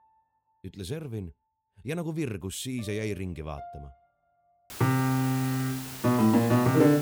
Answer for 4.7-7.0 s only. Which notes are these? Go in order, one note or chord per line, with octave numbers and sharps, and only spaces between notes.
C3
B2
A2
A#2
B2
C3
D#3
D3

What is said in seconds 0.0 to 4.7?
ütles Ervin ja nagu virgus siis ja jäi ringi vaatama.